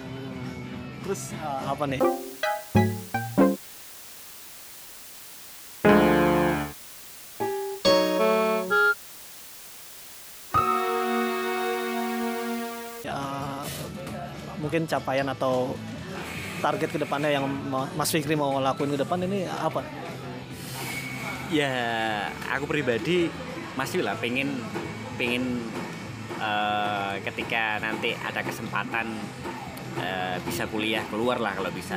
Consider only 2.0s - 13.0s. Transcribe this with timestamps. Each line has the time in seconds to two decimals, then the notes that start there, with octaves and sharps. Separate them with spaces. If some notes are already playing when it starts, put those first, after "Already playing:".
2.01 C4 C#4 F4 G4
2.43 D#5 E5 G#5 F#6 G6 B6
2.75 G#2 F#3 A3 G#5 B6
3.14 A#2 G5
3.38 G3 C#4 F4 A4 C5
5.85 D2 D3 F3 G#3
7.40 G4 G#5
7.85 F#3 D#4 F#4 A4 C#5 C#6
8.19 A3
8.71 G#4 F6
10.54 A#3 F#4 F#5 D#6 E6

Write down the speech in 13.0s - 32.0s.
eh, mungkin capaian atau target ke depannya yang Ma- Mas Fikri mau lakuin ke depan ini apa? Ya, aku pribadi masih lah pengen pengen eh, ketika nanti ada kesempatan eh, bisa kuliah keluar lah kalau bisa.